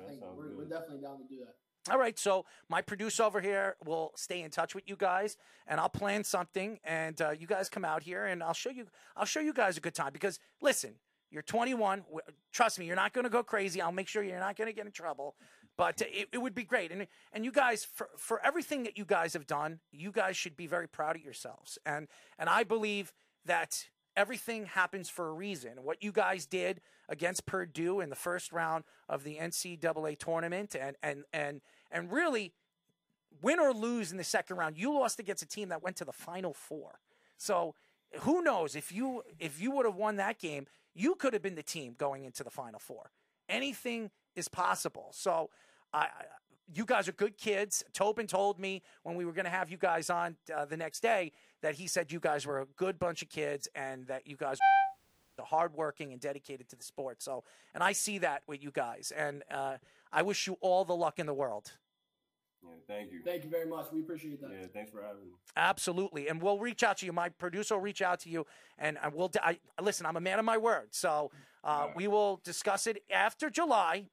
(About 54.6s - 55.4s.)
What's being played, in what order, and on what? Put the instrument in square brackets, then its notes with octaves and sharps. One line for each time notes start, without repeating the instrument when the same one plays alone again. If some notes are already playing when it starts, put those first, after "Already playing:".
Already playing: [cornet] G5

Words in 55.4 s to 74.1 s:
are hardworking and dedicated to the sport. So, and I see that with you guys, and uh, I wish you all the luck in the world. Yeah, thank you. Thank you very much. We appreciate that. Yeah, thanks for having me. Absolutely, and we'll reach out to you. My producer will reach out to you, and I will. I, listen, I'm a man of my word, so uh, right. we will discuss it after July,